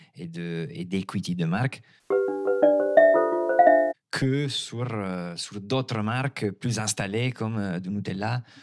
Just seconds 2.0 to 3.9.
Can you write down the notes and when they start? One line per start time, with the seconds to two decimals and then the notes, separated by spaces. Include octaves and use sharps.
2.10 G4 B4
2.28 D4
2.45 G4 B4
2.62 D4 D5
2.80 G4 C5
2.97 D4 E5
3.14 F4 A4 C5
3.32 F4
3.49 C5
3.59 F5
3.67 D4 E5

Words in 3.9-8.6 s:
que sur, sur d'autres marques plus installées comme du Nutella